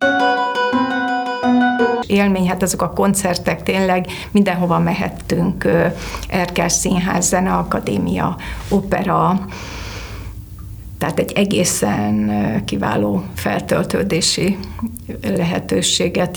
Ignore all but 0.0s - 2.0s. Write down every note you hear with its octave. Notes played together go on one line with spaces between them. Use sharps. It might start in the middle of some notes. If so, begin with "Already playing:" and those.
C#4 F#5
B4
B4
B4
C4 B4
F#5
B4
B4
B3 F#5
F#5
A#3 B4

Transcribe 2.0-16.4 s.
élmény. Hát azok a koncertek tényleg mindenhova mehettünk, Erkel Színház, Zeneakadémia, opera, tehát egy egészen kiváló feltöltődési lehetőséget